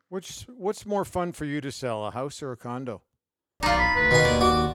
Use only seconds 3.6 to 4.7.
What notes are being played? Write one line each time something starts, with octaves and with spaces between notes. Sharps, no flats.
B1 D#4 F4 D5
B5
D2 B4
B2 D#3 G#5
D#2 D5
F#4 D6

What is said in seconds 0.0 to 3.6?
Which what's more fun for you to sell, a house or a condo?